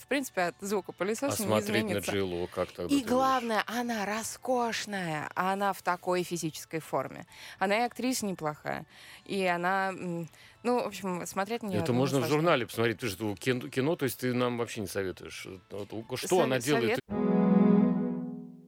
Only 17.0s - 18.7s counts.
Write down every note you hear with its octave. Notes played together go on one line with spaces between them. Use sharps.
E3 F#3 G#3 B3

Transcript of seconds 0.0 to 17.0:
В принципе, от звука пылесоса а не смотреть изменится. на Джилу как тогда? И главное, она роскошная, она в такой физической форме. Она и актриса неплохая. И она ну, в общем, смотреть мне Это можно сложно. в журнале посмотреть. Ты же кино, кино, то есть ты нам вообще не советуешь. Что Со- она делает?